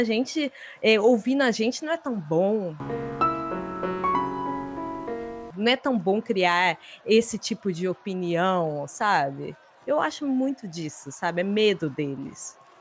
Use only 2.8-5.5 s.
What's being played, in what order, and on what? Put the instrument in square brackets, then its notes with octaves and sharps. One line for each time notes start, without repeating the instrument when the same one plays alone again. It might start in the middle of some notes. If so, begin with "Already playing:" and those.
Already playing: [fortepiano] C#2 B2
A#3
[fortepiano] E4 [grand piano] E6
[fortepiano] F#3
F#3
[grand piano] C#6
[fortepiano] C#3 [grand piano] B5
[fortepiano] C#4
E4
A#3